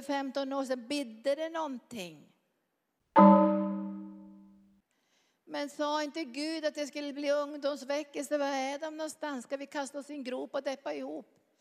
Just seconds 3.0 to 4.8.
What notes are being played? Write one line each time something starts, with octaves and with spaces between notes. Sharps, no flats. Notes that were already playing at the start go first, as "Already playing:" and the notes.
G3 D#4 C#5 A5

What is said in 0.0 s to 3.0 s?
15 år sedan, bidde det någonting?